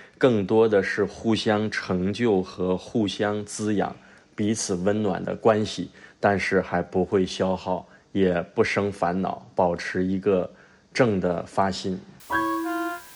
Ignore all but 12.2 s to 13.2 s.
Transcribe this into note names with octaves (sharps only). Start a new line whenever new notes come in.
E4 C#5 B5 G6 G#6
F4